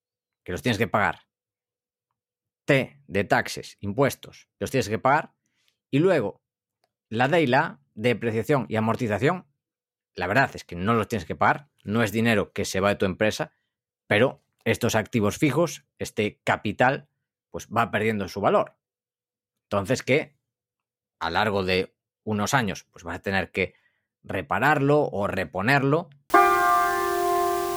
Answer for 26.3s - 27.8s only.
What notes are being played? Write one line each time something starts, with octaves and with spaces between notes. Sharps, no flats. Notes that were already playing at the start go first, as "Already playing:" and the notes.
F4 G4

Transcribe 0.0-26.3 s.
que los tienes que pagar. T de taxes, impuestos, los tienes que pagar. Y luego, la D y la depreciación y amortización, la verdad es que no los tienes que pagar, no es dinero que se va de tu empresa, pero estos activos fijos, este capital, pues va perdiendo su valor. Entonces que a largo de unos años, pues vas a tener que repararlo o reponerlo.